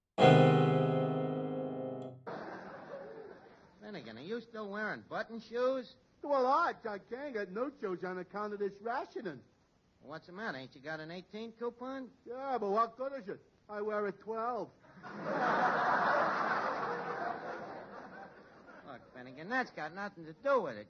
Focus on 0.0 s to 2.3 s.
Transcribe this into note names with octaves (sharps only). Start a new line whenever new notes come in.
G#2 C3 D#3 B3 C4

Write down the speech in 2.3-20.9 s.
Finnegan, are you still wearing button shoes? Well, Arch, I can't get no shoes on account of this rationing. What's the matter? Ain't you got an 18 coupon? Yeah, but what good is it? I wear a 12. Look, Finnegan, that's got nothing to do with it.